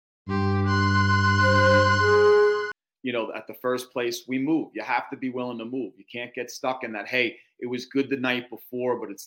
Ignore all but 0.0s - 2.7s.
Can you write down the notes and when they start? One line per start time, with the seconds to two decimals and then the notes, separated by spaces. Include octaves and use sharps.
0.29 G2 G4 C6
0.66 C6 F#6
1.43 C5
2.00 G#4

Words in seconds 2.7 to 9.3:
you know, at the first place, we move. You have to be willing to move. You can't get stuck in that, hey, it was good the night before, but it's